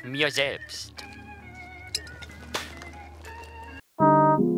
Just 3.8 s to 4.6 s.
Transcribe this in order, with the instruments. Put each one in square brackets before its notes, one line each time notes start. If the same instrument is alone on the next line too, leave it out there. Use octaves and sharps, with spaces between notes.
[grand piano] D3 G3 D4 [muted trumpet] D#4
[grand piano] F3 G#3 B3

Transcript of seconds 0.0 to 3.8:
mir selbst.